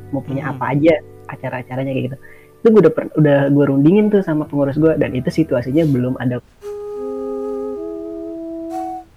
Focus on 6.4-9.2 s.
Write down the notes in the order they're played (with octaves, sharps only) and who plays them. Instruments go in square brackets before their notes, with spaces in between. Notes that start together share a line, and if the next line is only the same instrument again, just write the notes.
[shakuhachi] G#4
[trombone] C4
E4
[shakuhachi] F#5